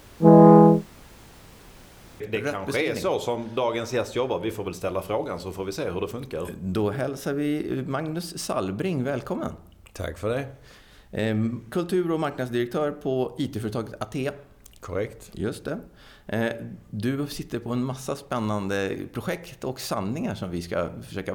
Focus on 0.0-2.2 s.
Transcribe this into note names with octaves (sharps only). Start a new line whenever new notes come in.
E3 G#3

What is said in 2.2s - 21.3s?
det kanske är så som dagens gäst jobbar. Vi får väl ställa frågan så får vi se hur det funkar. Då hälsar vi Magnus Salbring välkommen. Tack för det. Ehm, Kultur och marknadsdirektör på IT-företaget Atea. Korrekt. Just det. Eh, Du sitter på en massa spännande projekt och sanningar som vi ska försöka